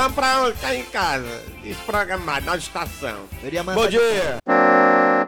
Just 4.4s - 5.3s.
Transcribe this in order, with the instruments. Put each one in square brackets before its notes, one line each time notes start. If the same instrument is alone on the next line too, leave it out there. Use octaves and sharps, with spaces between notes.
[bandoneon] F#3 A#3 C4 D4